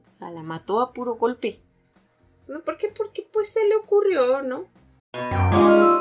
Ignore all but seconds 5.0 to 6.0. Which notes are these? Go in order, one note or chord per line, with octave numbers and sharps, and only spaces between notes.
B2
F#2 G5
G3 G#3 C#4 D#4 F4 D6
F6
E6